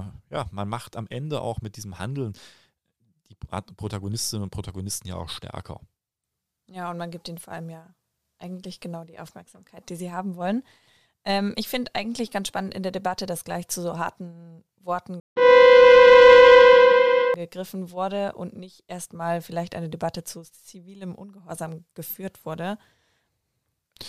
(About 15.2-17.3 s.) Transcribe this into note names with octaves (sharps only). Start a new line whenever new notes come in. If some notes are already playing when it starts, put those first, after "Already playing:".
B4 C5